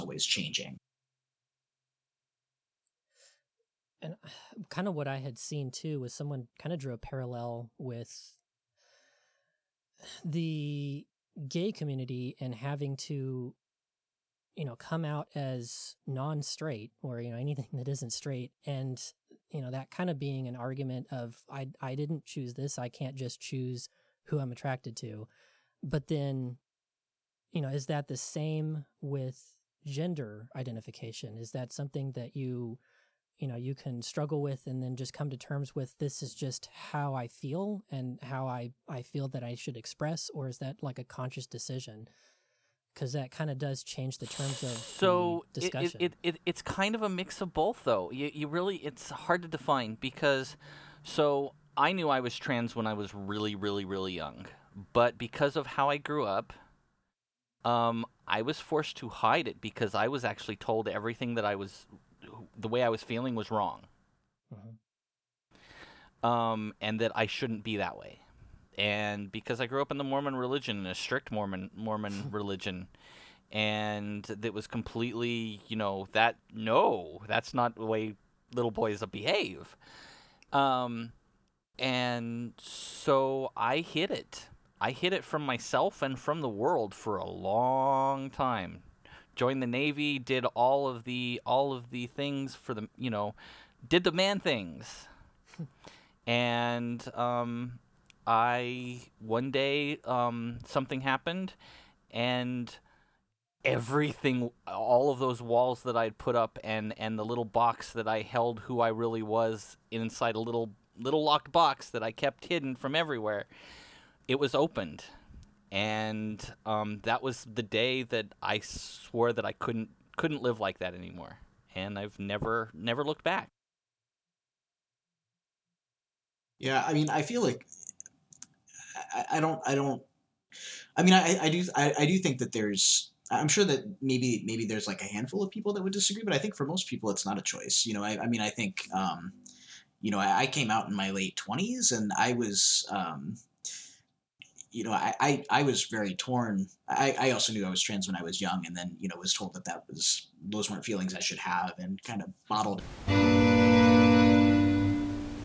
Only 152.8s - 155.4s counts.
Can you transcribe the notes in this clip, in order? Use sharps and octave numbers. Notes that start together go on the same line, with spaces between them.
G2 A#2 D4 B4